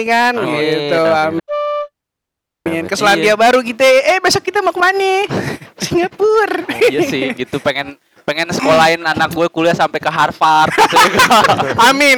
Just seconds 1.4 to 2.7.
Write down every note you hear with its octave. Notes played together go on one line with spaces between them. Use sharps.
D5